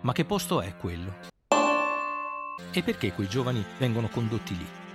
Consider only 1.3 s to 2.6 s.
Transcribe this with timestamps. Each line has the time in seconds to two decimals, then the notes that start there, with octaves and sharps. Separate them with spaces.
1.52 D4 C6 C#6 E7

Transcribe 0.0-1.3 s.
Ma che posto è quello?